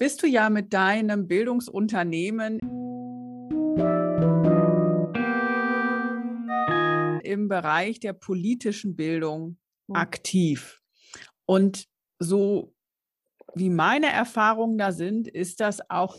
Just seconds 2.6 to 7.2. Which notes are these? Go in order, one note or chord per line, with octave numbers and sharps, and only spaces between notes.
B3
D#4
F3 G4 D5 E5
E3 B4
F#3 D4 F4 D#5
A#3 B3 G4
D#5 F#5
D#3 F4 G#5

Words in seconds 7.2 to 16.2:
im Bereich der politischen Bildung aktiv. Und so wie meine Erfahrungen da sind, ist das auch